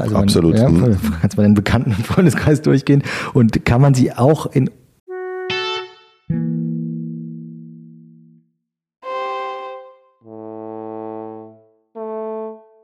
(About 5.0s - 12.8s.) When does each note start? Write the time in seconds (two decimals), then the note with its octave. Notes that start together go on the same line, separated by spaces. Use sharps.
5.08 F#4
5.51 A4
6.30 E3 A#3
9.05 G4 C5
10.24 A2
11.96 A3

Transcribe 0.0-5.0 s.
Also Absolut. Man, ja, mhm. kannst mal den bekannten Freundeskreis durchgehen und kann man sie auch in